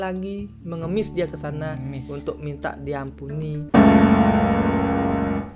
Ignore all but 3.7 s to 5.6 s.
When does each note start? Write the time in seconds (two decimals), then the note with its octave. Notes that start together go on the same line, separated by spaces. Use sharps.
3.74 F#1 C#2 A#2 A3 A#3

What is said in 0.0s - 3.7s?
lagi mengemis dia ke sana untuk minta diampuni.